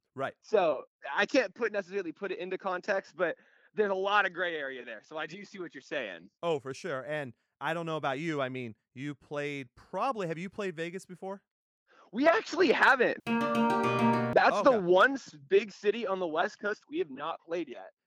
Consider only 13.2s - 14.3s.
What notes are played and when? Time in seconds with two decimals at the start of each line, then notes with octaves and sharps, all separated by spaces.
13.27 A#3
13.41 D4
13.55 A#3
13.70 G4
13.83 B2
13.99 A#3
14.13 F#4